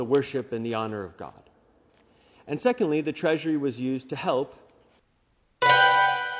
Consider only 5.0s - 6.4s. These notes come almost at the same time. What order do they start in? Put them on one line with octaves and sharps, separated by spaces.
B4 F#5 G5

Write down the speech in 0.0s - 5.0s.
worship and the honor of God. And secondly, the treasury was used to help